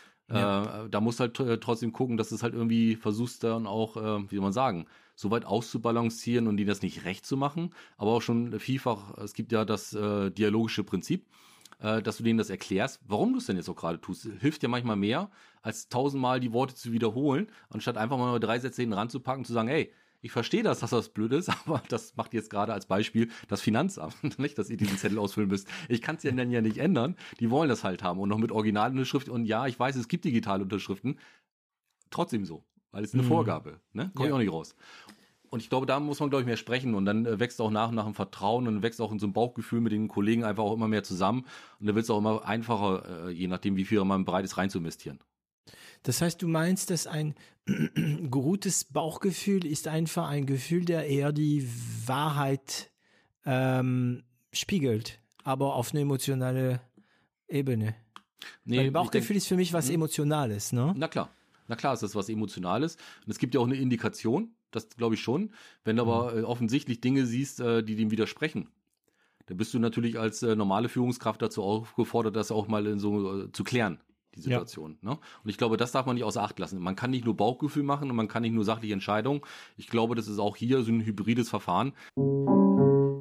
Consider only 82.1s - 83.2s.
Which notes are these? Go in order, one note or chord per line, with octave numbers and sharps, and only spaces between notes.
C#3
G3 C#4 G4
C#3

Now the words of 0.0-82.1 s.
Ja. Äh, da musst halt trotzdem gucken, dass du es halt irgendwie versuchst dann auch, äh, wie soll man sagen, so weit auszubalancieren und die das nicht recht zu machen. Aber auch schon vielfach, es gibt ja das äh, dialogische Prinzip, äh, dass du denen das erklärst, warum du es denn jetzt auch gerade tust. Hilft dir manchmal mehr, als tausendmal die Worte zu wiederholen, anstatt einfach mal drei Sätze hinten ranzupacken, zu sagen, hey, ich verstehe das, dass das blöd ist, aber das macht jetzt gerade als Beispiel das Finanzamt, nicht, dass ihr diesen Zettel ausfüllen müsst. Ich kann es ja dann ja nicht ändern. Die wollen das halt haben und noch mit Originalunterschrift. Und ja, ich weiß, es gibt digitale Unterschriften. Trotzdem so, weil es eine mhm. Vorgabe, ne? Komm ja. ich auch nicht raus. Und ich glaube, da muss man, glaube ich, mehr sprechen. Und dann äh, wächst auch nach und nach ein Vertrauen und wächst auch in so einem Bauchgefühl mit den Kollegen einfach auch immer mehr zusammen. Und dann wird es auch immer einfacher, äh, je nachdem, wie viel man bereit ist, reinzuinvestieren. Das heißt, du meinst, dass ein gutes Bauchgefühl ist einfach ein Gefühl, der eher die Wahrheit ähm, spiegelt, aber auf eine emotionale Ebene. Nee, Weil Bauchgefühl denk, ist für mich was hm? Emotionales, ne? Na klar. Na klar, ist das was Emotionales. Und es gibt ja auch eine Indikation, das glaube ich schon. Wenn du aber mhm. offensichtlich Dinge siehst, äh, die dem widersprechen, dann bist du natürlich als äh, normale Führungskraft dazu aufgefordert, das auch mal in so äh, zu klären die Situation. Ja. Ne? Und ich glaube, das darf man nicht außer Acht lassen. Man kann nicht nur Bauchgefühl machen und man kann nicht nur sachliche Entscheidungen. Ich glaube, das ist auch hier so ein hybrides Verfahren,